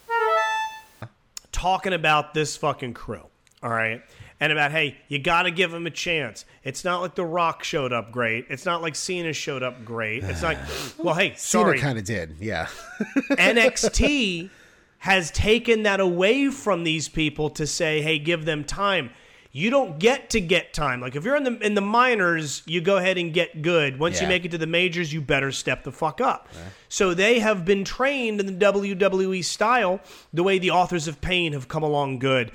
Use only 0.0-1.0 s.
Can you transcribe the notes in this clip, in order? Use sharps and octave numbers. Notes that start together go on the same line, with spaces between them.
A#4
A4
E5
A5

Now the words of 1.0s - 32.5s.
talking about this fucking crew. All right. And about, hey, you got to give them a chance. It's not like The Rock showed up great. It's not like Cena showed up great. It's like, well, hey, sorry. Cena kind of did. Yeah. NXT has taken that away from these people to say, hey, give them time. You don't get to get time. Like if you're in the in the minors, you go ahead and get good. Once you make it to the majors, you better step the fuck up. So they have been trained in the WWE style, the way the authors of pain have come along good.